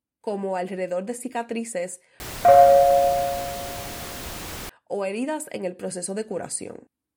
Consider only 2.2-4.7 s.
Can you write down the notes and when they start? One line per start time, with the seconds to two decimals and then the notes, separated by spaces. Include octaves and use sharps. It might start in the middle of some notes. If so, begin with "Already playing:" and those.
2.45 C#5 F5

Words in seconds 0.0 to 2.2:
como alrededor de cicatrices